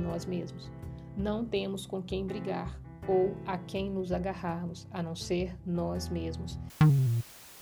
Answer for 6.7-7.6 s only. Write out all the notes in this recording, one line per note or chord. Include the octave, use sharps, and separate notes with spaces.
D#3
C#3
C3
A#2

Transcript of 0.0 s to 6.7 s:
nós mesmos. Não temos com quem brigar ou a quem nos agarrarmos, a não ser nós mesmos.